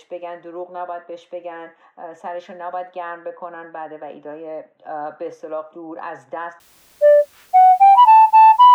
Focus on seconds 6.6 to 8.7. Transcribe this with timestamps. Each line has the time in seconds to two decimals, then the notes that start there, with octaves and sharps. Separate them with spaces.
7.01 D5
7.54 F#5
7.80 G5
7.96 B5
8.06 A5
8.33 A5
8.59 B5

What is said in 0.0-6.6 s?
بگن دروغ نباید بهش بگن سرش رو نباید گرم بکنن بعد و ایدای به اصطلاح دور از دست